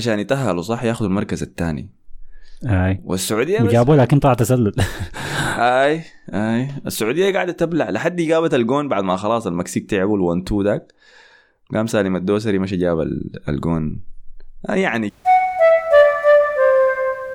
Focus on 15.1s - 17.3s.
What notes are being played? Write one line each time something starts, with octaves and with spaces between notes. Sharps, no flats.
F#5
E5
D5
D5
C5